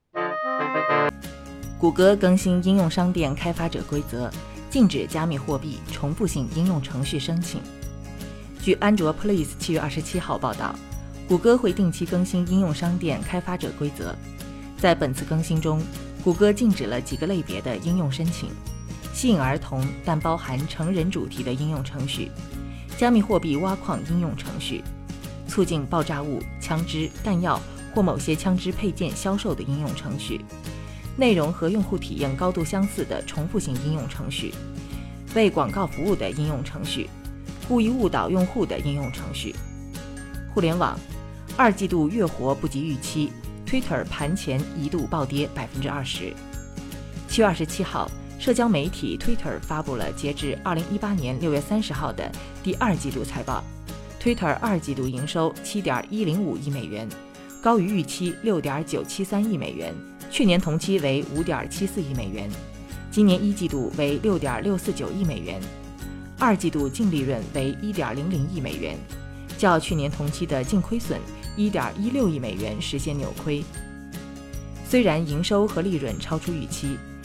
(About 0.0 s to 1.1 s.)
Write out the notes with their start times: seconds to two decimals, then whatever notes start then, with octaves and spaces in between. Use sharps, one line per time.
0.15 D3 F3 D#5
0.30 D#5
0.44 C4
0.59 D3 F3 C5
0.74 C3 D#3 D#5
0.88 A#2 D3 C5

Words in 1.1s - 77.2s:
谷歌更新应用商店开发者规则，禁止加密货币重复性应用程序申请。据安卓 Police 七月二十七号报道，谷歌会定期更新应用商店开发者规则，在本次更新中。谷歌禁止了几个类别的应用申请：吸引儿童但包含成人主题的应用程序、加密货币挖矿应用程序、促进爆炸物、枪支、弹药或某些枪支配件销售的应用程序、内容和用户体验高度相似的重复性应用程序、为广告服务的应用程序、故意误导用户的应用程序。互联网二季度月活不及预期。Twitter 盘前一度暴跌百分之二十。七月二十七号，社交媒体 Twitter 发布了截至二零一八年六月三十号的 第二季度财报。Twitter 二季度营收七点一零五亿美元，高于预期六点九七三亿美元，去年同期为五点七四亿美元，今年一季度为六点六四九亿美元，二季度净利润为一点零零亿美元，较去年同期的净亏损。一点一六亿美元实现扭亏。虽然营收和利润超出预期，